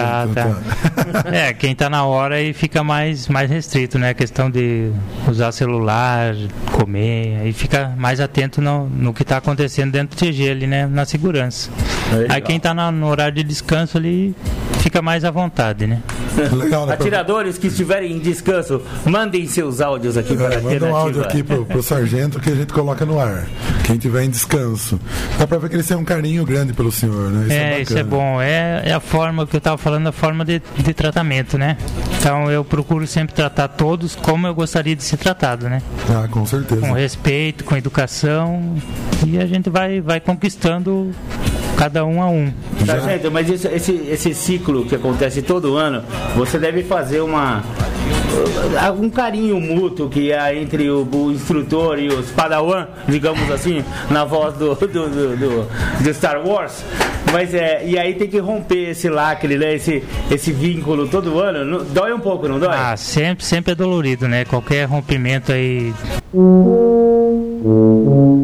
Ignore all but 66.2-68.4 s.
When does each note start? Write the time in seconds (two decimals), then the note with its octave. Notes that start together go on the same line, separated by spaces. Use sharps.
66.34 F#3
66.64 A#3
67.63 A2
68.04 C#3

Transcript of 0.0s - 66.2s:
Tá, tá. tá. É, quem tá na hora aí fica mais, mais restrito, né? A questão de usar celular, comer, aí fica mais atento no, no que tá acontecendo dentro do TG ali, né? Na segurança. Aí quem tá no horário de descanso ali fica mais à vontade, né? Legal, né? Atiradores que estiverem em descanso, mandem seus áudios aqui é, para a Manda um áudio aqui pro, pro sargento que a gente coloca no ar. Quem tiver em descanso. Dá para ver que eles têm um carinho grande pelo senhor, né? Isso é, é isso é bom. É, é a forma que eu estava falando, a forma de, de tratamento, né? Então eu procuro sempre tratar todos como eu gostaria de ser tratado, né? Ah, com certeza. Com respeito, com educação. E a gente vai, vai conquistando cada um a um. Tá certo, mas isso, esse, esse ciclo que acontece todo ano, você deve fazer uma algum carinho mútuo que há entre o, o, instrutor e os padawan, digamos assim, na voz do, do, do, do, do Star Wars. Mas é, e aí tem que romper esse lacre, né? Esse, esse vínculo todo ano. Não, dói um pouco, não dói? Ah, sempre, sempre é dolorido, né? Qualquer rompimento aí